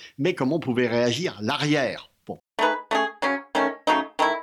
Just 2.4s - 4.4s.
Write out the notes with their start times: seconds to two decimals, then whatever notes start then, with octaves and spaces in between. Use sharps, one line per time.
2.59 A3 D#4 G#4 B4
2.91 A3 C#4 G#4
3.22 C#3 F#3 C#4
3.55 D#3 A3 C#4
3.87 C#3 F#3 A3 D#4
4.19 D#3 A3 E4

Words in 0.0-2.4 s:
mais comment pouvait réagir l'arrière, pour